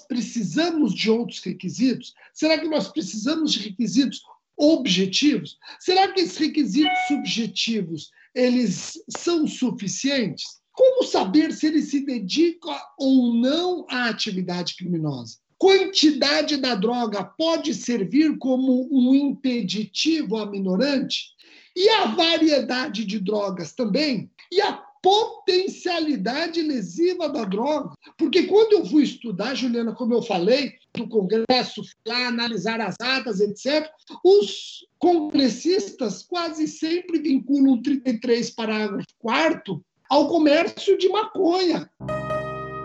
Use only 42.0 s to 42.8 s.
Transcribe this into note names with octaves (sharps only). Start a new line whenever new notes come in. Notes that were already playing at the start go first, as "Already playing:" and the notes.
Already playing: C2 C3 D#3 G3
D#5
D#5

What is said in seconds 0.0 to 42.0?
precisamos de outros requisitos? Será que nós precisamos de requisitos objetivos? Será que esses requisitos subjetivos eles são suficientes? Como saber se ele se dedica ou não à atividade criminosa? Quantidade da droga pode servir como um impeditivo aminorante? E a variedade de drogas também? E a potencialidade lesiva da droga. Porque quando eu fui estudar, Juliana, como eu falei, do Congresso, lá analisar as atas, etc., os congressistas quase sempre vinculam 33, parágrafo 4 ao comércio de maconha,